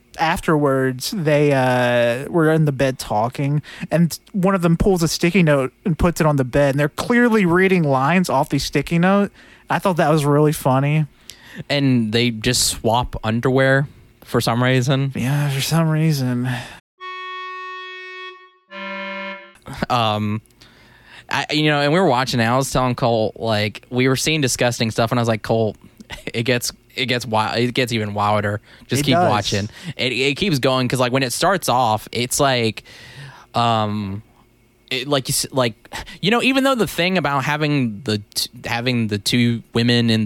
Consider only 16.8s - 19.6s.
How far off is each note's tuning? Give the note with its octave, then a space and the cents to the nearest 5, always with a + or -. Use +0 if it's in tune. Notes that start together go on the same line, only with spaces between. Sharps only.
F#4 +0 C#6 +0
G3 +0 F4 -5 D5 -30